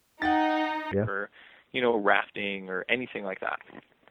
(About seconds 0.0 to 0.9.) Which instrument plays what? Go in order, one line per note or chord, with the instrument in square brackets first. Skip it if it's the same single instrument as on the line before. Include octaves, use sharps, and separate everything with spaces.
[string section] D#4 [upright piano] F#5 G5 A6